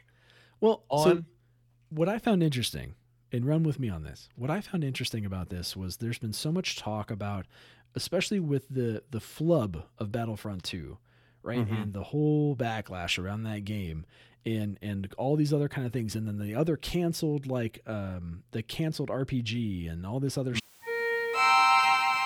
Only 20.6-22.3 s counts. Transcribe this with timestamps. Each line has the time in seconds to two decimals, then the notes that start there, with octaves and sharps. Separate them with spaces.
20.85 A#4
21.35 G5 A#5 C6 E6